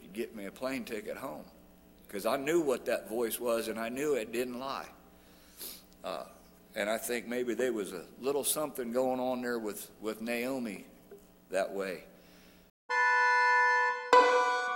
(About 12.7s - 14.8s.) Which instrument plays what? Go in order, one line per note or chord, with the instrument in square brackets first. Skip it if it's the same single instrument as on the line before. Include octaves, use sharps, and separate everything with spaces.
[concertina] B4 A5 C6
[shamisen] B4 [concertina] F#5 C#6 D6